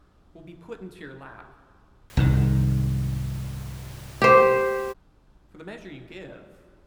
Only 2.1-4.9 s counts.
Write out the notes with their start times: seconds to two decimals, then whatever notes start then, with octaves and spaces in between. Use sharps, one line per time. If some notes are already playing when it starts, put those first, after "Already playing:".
2.17 C2 G#2 D#3
4.22 G4 C5